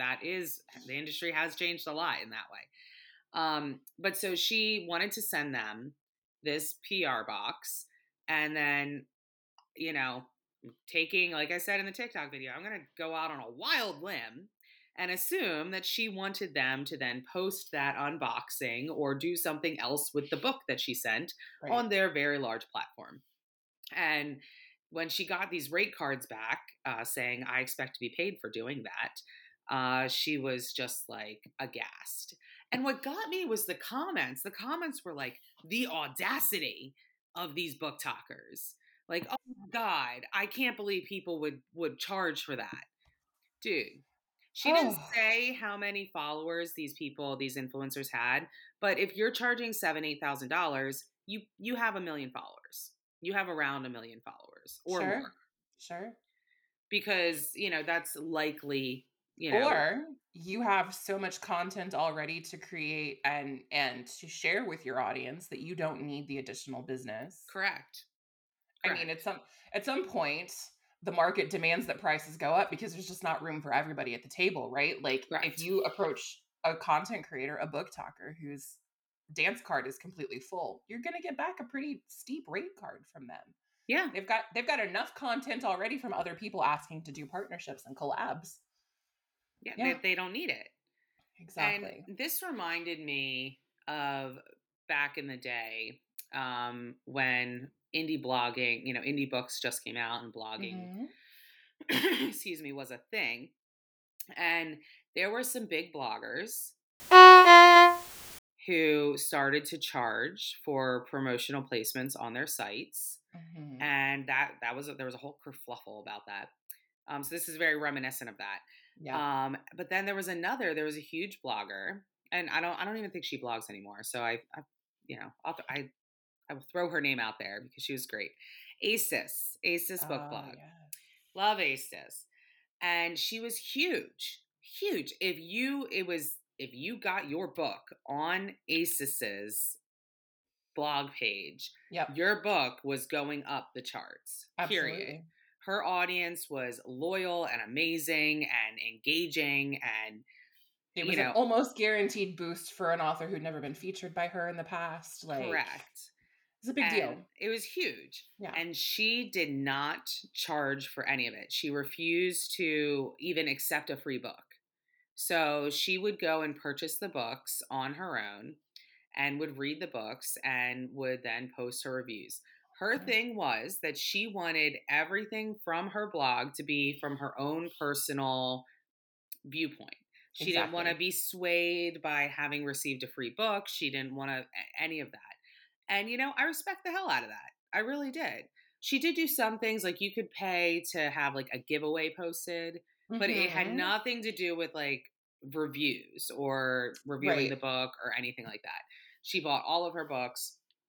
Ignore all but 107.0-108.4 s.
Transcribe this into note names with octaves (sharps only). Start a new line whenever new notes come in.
F#4
F4